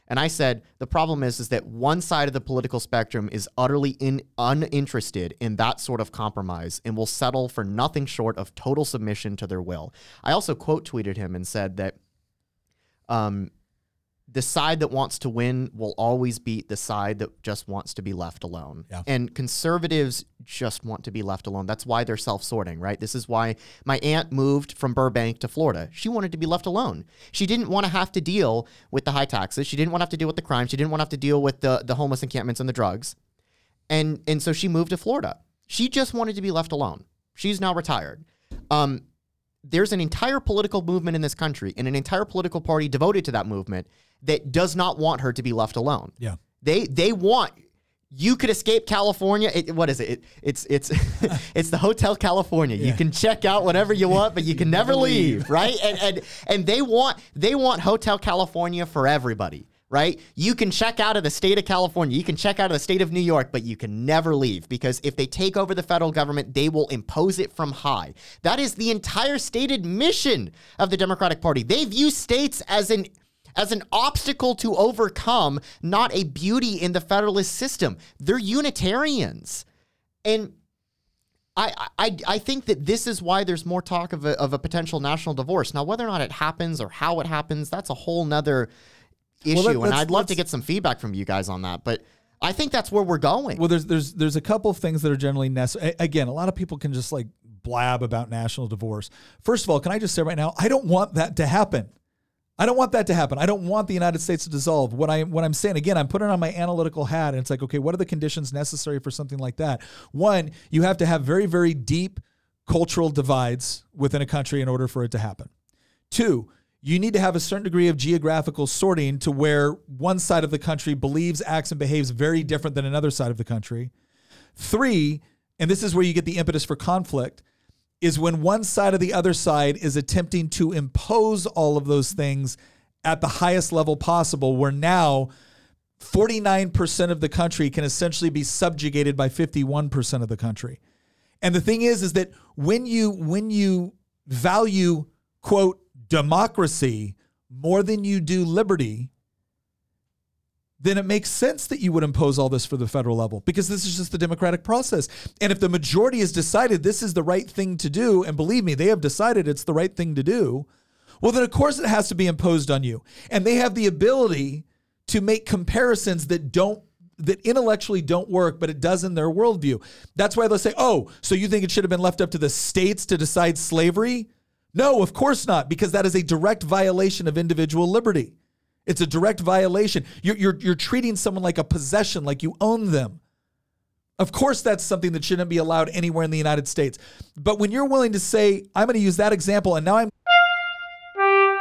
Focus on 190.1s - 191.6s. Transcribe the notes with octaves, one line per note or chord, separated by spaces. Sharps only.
F5
G4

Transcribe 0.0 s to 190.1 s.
And I said, the problem is, is that one side of the political spectrum is utterly in, uninterested in that sort of compromise and will settle for nothing short of total submission to their will. I also quote tweeted him and said that, um, the side that wants to win will always beat the side that just wants to be left alone. Yeah. And conservatives just want to be left alone. That's why they're self sorting, right? This is why my aunt moved from Burbank to Florida. She wanted to be left alone. She didn't want to have to deal with the high taxes. She didn't want to have to deal with the crime. She didn't want to have to deal with the, the homeless encampments and the drugs. And, and so she moved to Florida. She just wanted to be left alone. She's now retired. Um, there's an entire political movement in this country and an entire political party devoted to that movement that does not want her to be left alone. Yeah. They they want you could escape California. It, what is it? it? It's it's it's the Hotel California. You can check out whatever you want, but you can never leave, right? And and and they want they want Hotel California for everybody, right? You can check out of the state of California, you can check out of the state of New York, but you can never leave because if they take over the federal government, they will impose it from high. That is the entire stated mission of the Democratic Party. They view states as an as an obstacle to overcome, not a beauty in the federalist system. They're Unitarians. And I, I, I think that this is why there's more talk of a, of a potential national divorce. Now, whether or not it happens or how it happens, that's a whole nother issue. let- and I'd love to get some feedback from you guys on that. But I think that's where we're going. Well, there's there's there's a couple of things that are generally necessary. Again, a lot of people can just like blab about national divorce. First of all, can I just say right now, I don't want that to happen. I don't want that to happen. I don't want the United States to dissolve. What I what I'm saying again, I'm putting on my analytical hat, and it's like, okay, what are the conditions necessary for something like that? One, you have to have very very deep cultural divides within a country in order for it to happen. Two, you need to have a certain degree of geographical sorting to where one side of the country believes, acts, and behaves very different than another side of the country. Three, and this is where you get the impetus for conflict, is when one side or the other side is attempting to impose all of those things at the highest level possible, where now 49% of the country can essentially be subjugated by 51% of the country. And the thing is, is that when you when you value quote democracy more than you do liberty, then it makes sense that you would impose all this for the federal level because this is just the democratic process. And if the majority has decided this is the right thing to do, and believe me, they have decided it's the right thing to do, well, then of course it has to be imposed on you. And they have the ability to make comparisons that don't that intellectually don't work, but it does in their worldview. That's why they'll say, oh, so you think it should have been left up to the states to decide slavery? No, of course not, because that is a direct violation of individual liberty. It's a direct violation. You're, you're, you're treating someone like a possession, like you own them. Of course, that's something that shouldn't be allowed anywhere in the United States. But when you're willing to say, I'm going to use that example and now I'm